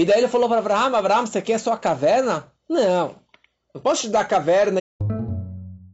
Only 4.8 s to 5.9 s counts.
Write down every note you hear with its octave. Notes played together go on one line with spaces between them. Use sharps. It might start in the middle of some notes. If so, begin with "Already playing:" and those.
G#2
A3
A#2
F#2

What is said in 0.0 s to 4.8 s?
daí ele falou para Abraão, Abraão, você quer só a caverna? Não. Não posso te dar a caverna